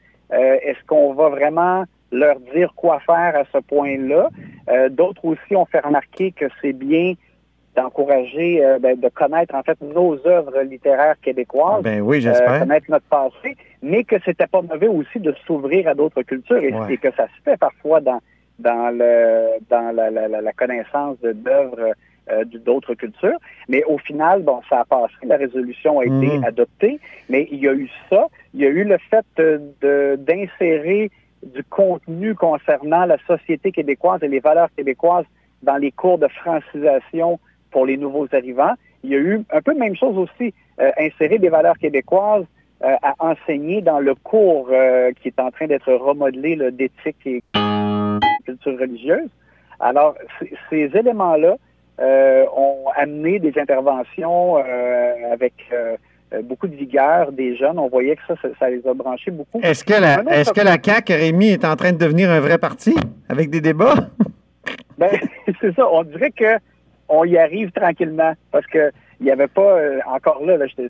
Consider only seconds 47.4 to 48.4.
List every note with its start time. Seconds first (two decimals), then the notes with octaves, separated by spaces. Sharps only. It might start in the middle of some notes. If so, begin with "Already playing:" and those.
47.55 G#2 G#4 F#7
48.22 G#5 B6 G7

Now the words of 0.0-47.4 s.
Est-ce qu'on va vraiment leur dire quoi faire à ce point-là? D'autres aussi ont fait remarquer que c'est bien d'encourager, euh, ben, de connaître en fait nos œuvres littéraires québécoises, ben oui, j'espère. Euh, connaître notre passé, mais que c'était pas mauvais aussi de s'ouvrir à d'autres cultures et, que ça se fait parfois dans dans le dans la, la, la connaissance d'œuvres euh, d'autres cultures. Mais au final, bon, ça a passé, la résolution a été mm. adoptée, mais il y a eu ça, il y a eu le fait de d'insérer du contenu concernant la société québécoise et les valeurs québécoises dans les cours de francisation pour les nouveaux arrivants. Il y a eu un peu la même chose aussi, euh, insérer des valeurs québécoises euh, à enseigner dans le cours euh, qui est en train d'être remodelé d'éthique et